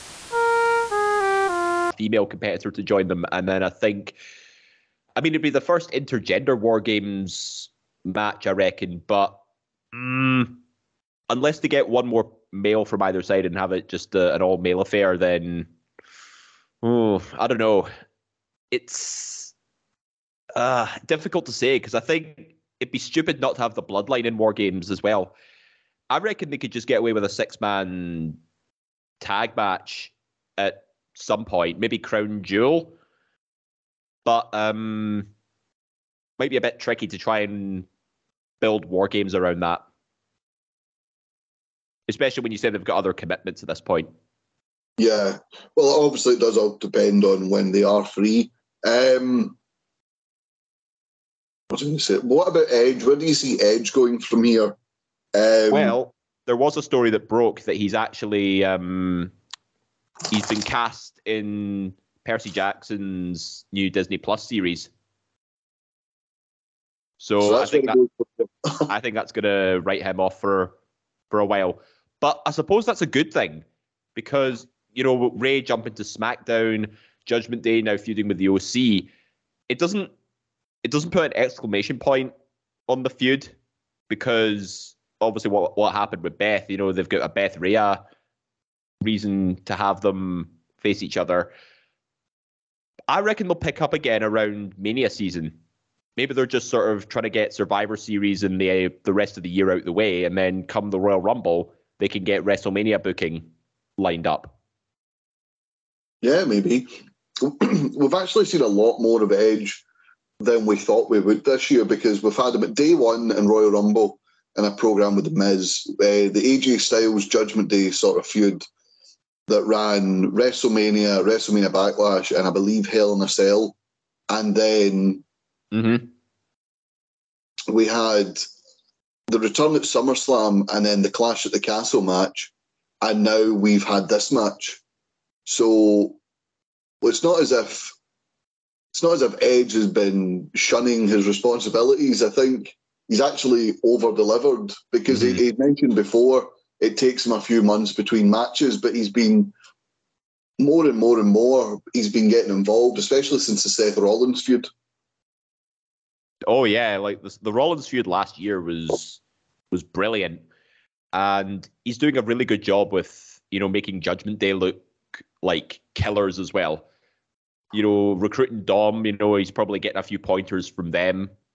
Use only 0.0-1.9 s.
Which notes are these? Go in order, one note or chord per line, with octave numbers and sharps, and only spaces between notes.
A#4
G#4
G4
F4